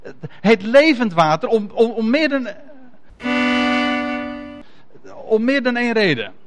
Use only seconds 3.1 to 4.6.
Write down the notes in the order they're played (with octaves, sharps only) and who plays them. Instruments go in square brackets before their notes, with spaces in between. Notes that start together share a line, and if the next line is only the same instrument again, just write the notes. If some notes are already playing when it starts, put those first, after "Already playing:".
[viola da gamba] B3 D4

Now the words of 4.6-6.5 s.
om meer dan één reden.